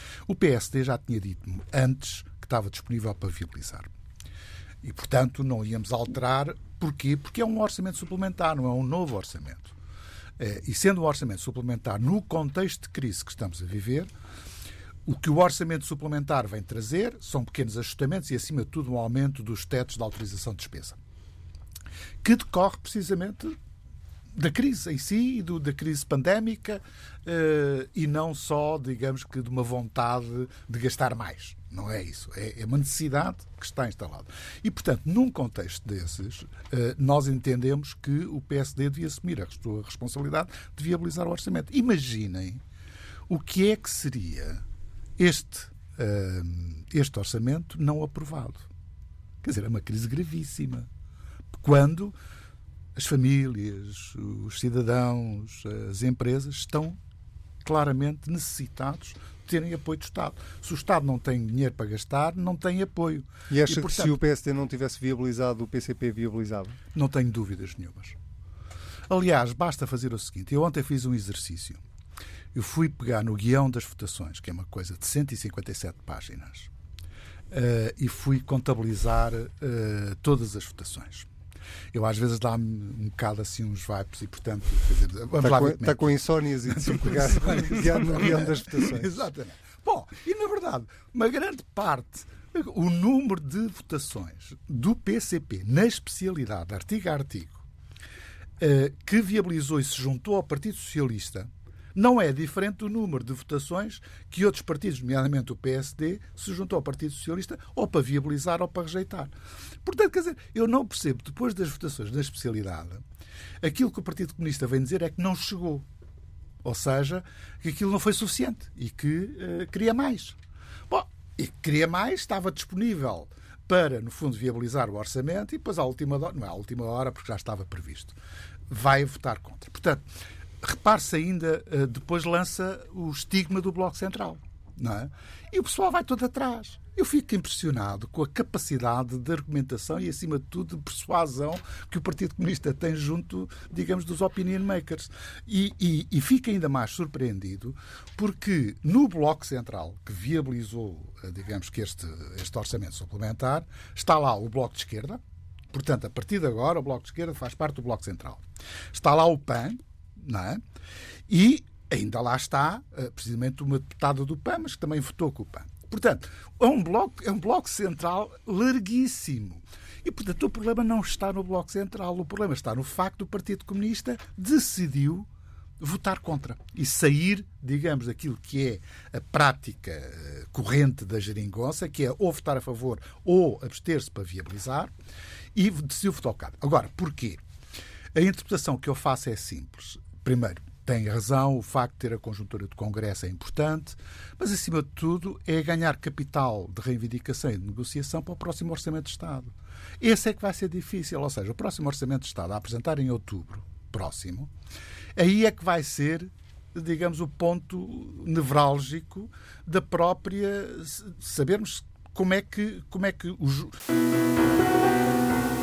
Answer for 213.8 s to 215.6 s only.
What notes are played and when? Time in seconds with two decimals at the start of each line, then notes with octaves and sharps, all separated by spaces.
213.89 B2 E4
214.12 B2 E4
214.36 C2 E4
214.51 E4
214.59 C2 F#4
214.74 F#4
214.83 B2 G4
215.06 B2
215.30 C2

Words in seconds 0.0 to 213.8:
O PSD já tinha dito antes que estava disponível para viabilizar. E, portanto, não íamos alterar Porquê? Porque é um orçamento suplementar, não é um novo orçamento. É, e sendo um orçamento suplementar no contexto de crise que estamos a viver, o que o orçamento suplementar vem trazer são pequenos ajustamentos e, acima de tudo, um aumento dos tetos de autorização de despesa, que decorre precisamente da crise em si, do, da crise pandémica, uh, e não só, digamos que, de uma vontade de gastar mais. Não é isso. É, é uma necessidade que está instalada. E, portanto, num contexto desses, eh, nós entendemos que o PSD devia assumir a sua responsabilidade de viabilizar o orçamento. Imaginem o que é que seria este, eh, este orçamento não aprovado. Quer dizer, é uma crise gravíssima. Quando as famílias, os cidadãos, as empresas estão claramente necessitados terem apoio do Estado. Se o Estado não tem dinheiro para gastar, não tem apoio. E acha e, portanto, que se o PSD não tivesse viabilizado, o PCP viabilizava? Não tenho dúvidas nenhumas. Aliás, basta fazer o seguinte: eu ontem fiz um exercício. Eu fui pegar no guião das votações, que é uma coisa de 157 páginas, uh, e fui contabilizar uh, todas as votações. Eu às vezes dá-me um bocado assim uns vibes e, portanto, dizer, vamos está, lá com, está com insónias e de se pegar no guião das votações. Exatamente. Bom, e na verdade, uma grande parte, o número de votações do PCP na especialidade, artigo a artigo, eh, que viabilizou e se juntou ao Partido Socialista, não é diferente do número de votações que outros partidos, nomeadamente o PSD, se juntou ao Partido Socialista ou para viabilizar ou para rejeitar. Portanto, quer dizer, eu não percebo, depois das votações da especialidade, aquilo que o Partido Comunista vem dizer é que não chegou. Ou seja, que aquilo não foi suficiente e que uh, queria mais. Bom, e queria mais, estava disponível para, no fundo, viabilizar o orçamento e depois, à última hora, não é à última hora, porque já estava previsto, vai votar contra. Portanto, repare-se ainda, eh, depois lança o estigma do Bloco Central. Não é? E o pessoal vai todo atrás. Eu fico impressionado com a capacidade de argumentação e, acima de tudo, de persuasão que o Partido Comunista tem junto, digamos, dos opinion makers. E, e, e fico ainda mais surpreendido porque no Bloco Central, que viabilizou, eh, digamos, que este, este orçamento suplementar, está lá o Bloco de Esquerda. Portanto, a partir de agora, o Bloco de Esquerda faz parte do Bloco Central. Está lá o PAN, não é? E ainda lá está, eh, precisamente, uma deputada do PAN, mas que também votou com o PAN. Portanto, é um bloco, é um bloco central larguíssimo. E, portanto, o problema não está no Bloco Central. O problema está no facto do Partido Comunista decidiu votar contra e sair, digamos, daquilo que é a prática eh, corrente da geringonça, que é ou votar a favor ou abster-se para viabilizar, e decidiu votar cabo. Agora, porquê? A interpretação que eu faço é simples. Primeiro, tem razão, o facto de ter a conjuntura do Congresso é importante, mas, acima de tudo, é ganhar capital de reivindicação e de negociação para o próximo Orçamento de Estado. Esse é que vai ser difícil, ou seja, o próximo Orçamento de Estado, a apresentar em outubro próximo, aí é que vai ser digamos, o ponto nevrálgico da própria sabermos como é que, como é que os,